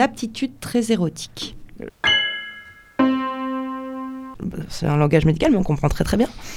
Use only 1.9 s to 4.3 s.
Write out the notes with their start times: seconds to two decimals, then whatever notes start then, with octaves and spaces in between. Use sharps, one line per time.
2.04 G#6 C7 F#7
2.99 C4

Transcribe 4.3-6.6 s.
C'est un langage médical, mais on comprend très très bien.